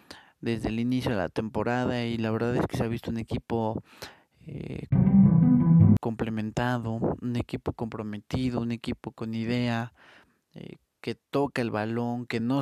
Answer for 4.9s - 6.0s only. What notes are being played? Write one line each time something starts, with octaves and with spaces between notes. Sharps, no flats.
C3 F#3
G3
C#3 E3
B3
E3
G#2 B2 G#3 A3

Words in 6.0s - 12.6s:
complementado, un equipo comprometido, un equipo con idea, eh, que toca el balón, que no